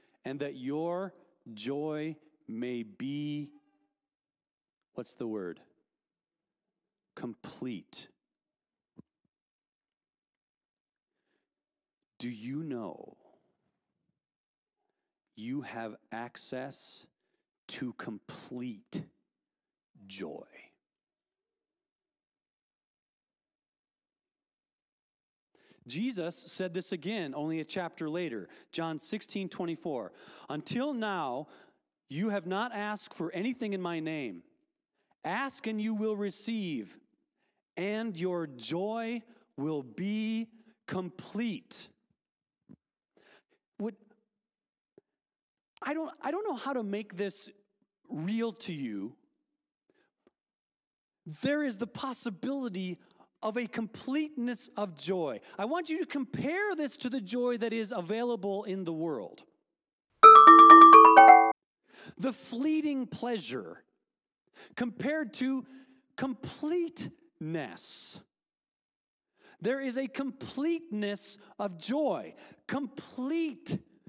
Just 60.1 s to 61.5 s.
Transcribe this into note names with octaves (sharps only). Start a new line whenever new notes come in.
A4 E6
D6
E4 D6
D6
E4 D6
D6
A4 C#6
B5
C#5 G5
F#5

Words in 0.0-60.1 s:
and that your joy may be, what's the word? Complete. Do you know you have access to complete joy? Jesus said this again only a chapter later, John 16 24. Until now, you have not asked for anything in my name. Ask and you will receive, and your joy will be complete. Would, I, don't, I don't know how to make this real to you. There is the possibility of a completeness of joy. I want you to compare this to the joy that is available in the world